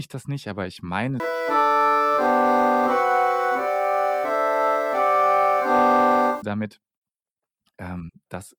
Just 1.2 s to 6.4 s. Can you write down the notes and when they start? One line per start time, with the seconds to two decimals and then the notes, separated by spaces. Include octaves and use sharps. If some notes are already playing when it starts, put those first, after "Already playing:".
Already playing: E4 B4 E5
1.48 D4 A4 D5
2.18 B3 D4 G4 C5
2.86 C4 F#4 B4 F#5
3.55 C4 G4 D5 F#5
4.23 D4 A4 C5 E5
4.92 C4 G4 D5 F#5
5.61 B3 D4 G4 C5